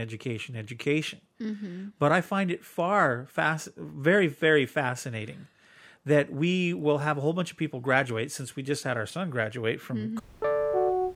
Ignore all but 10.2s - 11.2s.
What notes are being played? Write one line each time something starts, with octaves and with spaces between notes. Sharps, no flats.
A4 D5
F#4